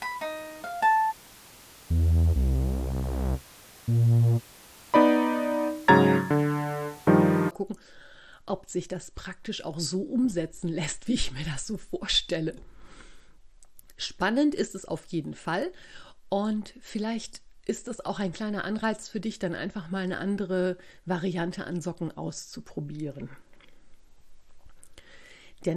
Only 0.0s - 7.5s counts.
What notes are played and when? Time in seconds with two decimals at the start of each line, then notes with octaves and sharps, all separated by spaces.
0.02 B5
0.21 D#4
0.64 F5
0.82 A5
1.90 E2
2.36 C2
3.88 A#2
4.94 B3 D#4 D5 B5
5.88 G#2 C#3 F#3 A#5 G#6 A6
6.30 D3
7.07 G2 D#3 F3 G3 D#4